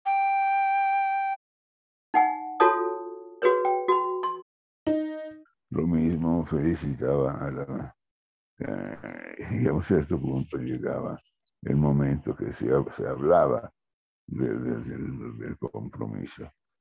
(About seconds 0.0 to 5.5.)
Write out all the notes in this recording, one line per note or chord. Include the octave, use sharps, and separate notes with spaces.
G5
D#4 F#5 G#5
F4 F#4 A4 C#5 A5 D#6
F#4 G#4 B4 C#5
G5
F#4 B5
C6
D#4